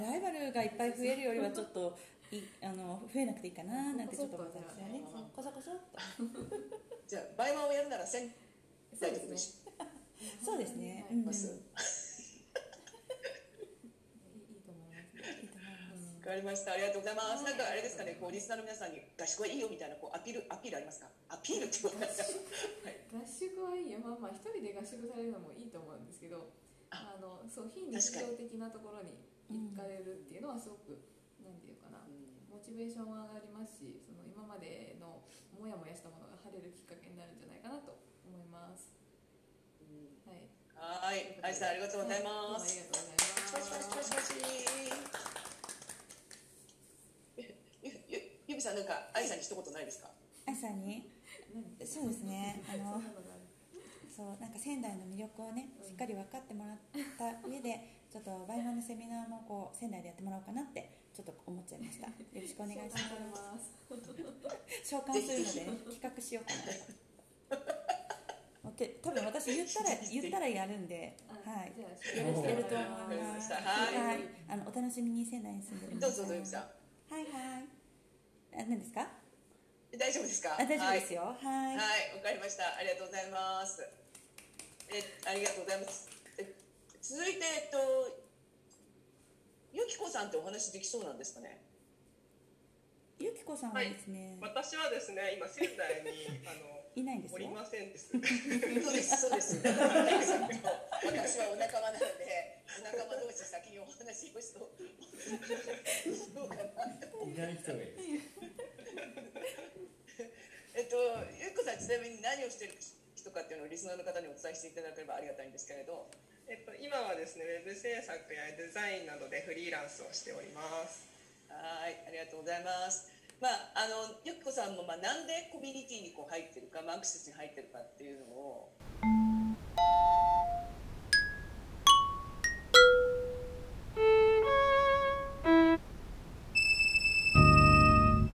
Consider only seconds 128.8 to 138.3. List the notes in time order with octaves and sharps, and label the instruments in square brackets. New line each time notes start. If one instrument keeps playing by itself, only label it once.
[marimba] A3
[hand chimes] F5 [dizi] A5
[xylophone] G#6
C#6 F#7
A#6
B4 E6 F6 B6
[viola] A4
C#5
E4
[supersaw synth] E7
[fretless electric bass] D1 G1 D2 [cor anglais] D#5